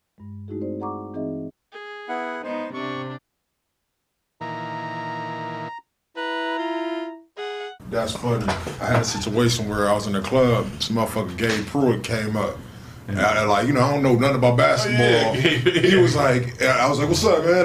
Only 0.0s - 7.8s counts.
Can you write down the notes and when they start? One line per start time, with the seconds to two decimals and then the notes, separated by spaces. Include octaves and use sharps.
0.18 G2 G#3
0.48 G#3 A3 D#4 E4 F#4 G#4
0.61 C4 D#4 C5 D5
0.80 G#4 D5 F#5 A#5 C#6 D6
1.14 E3 C4 D#4 G#4 D#5 E5
1.72 G#4
2.09 B3 E4 F#5
2.43 G#3 B3 D#4 C5
2.74 C3 D4 G4 C#6
4.41 A#2 D#3 E3 A#5
6.17 E4 B4 A#5
6.58 F4
7.38 G#4 F#5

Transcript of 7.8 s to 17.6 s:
That's funny. I had a situation where I was in the club. This motherfucker Gabe Pruitt came up. And I, like, you know, I don't know nothing about basketball. Oh, he was like, I was like, what's up, man?